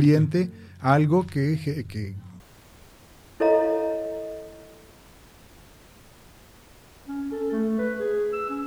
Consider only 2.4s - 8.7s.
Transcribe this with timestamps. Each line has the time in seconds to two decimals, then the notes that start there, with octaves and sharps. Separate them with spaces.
3.40 E4 A4 C#5 D#5 F5 A#5
7.08 C#4
7.32 A4
7.52 A3
7.78 B4
8.00 G#4
8.33 E6
8.49 C#4